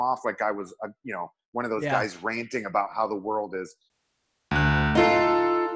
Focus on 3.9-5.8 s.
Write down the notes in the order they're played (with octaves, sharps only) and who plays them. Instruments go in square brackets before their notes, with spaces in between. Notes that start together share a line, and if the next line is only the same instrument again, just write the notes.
[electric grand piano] D2 F#6
[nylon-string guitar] D#4 F4 [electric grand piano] A4 F5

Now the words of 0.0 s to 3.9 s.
off like I was, a, you know, one of those yeah. guys ranting about how the world is.